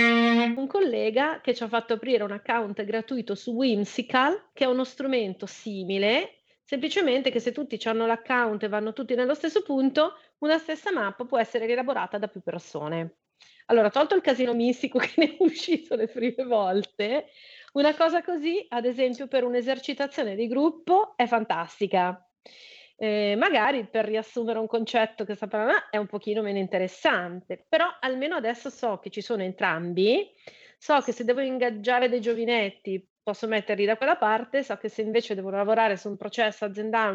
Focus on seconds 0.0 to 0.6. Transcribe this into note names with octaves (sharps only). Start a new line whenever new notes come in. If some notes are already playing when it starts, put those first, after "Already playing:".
Already playing: A#3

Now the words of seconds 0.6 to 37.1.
un collega che ci ha fatto aprire un account gratuito su Whimsical, che è uno strumento simile, semplicemente che se tutti hanno l'account e vanno tutti nello stesso punto, una stessa mappa può essere rielaborata da più persone. Allora, tolto il casino mistico che ne è uscito le prime volte, una cosa così, ad esempio, per un'esercitazione di gruppo è fantastica. Eh, magari per riassumere un concetto che parlando è un pochino meno interessante, però almeno adesso so che ci sono entrambi, so che se devo ingaggiare dei giovinetti posso metterli da quella parte, so che se invece devo lavorare su un processo aziendale